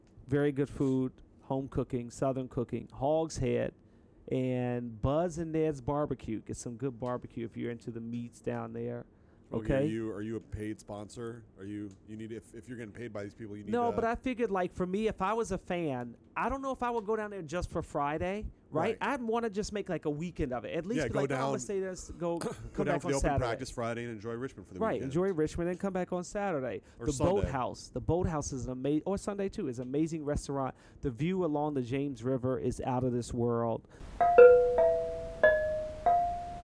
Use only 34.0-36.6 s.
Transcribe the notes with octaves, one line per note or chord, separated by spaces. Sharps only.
F5
B4
E5
D#5
F5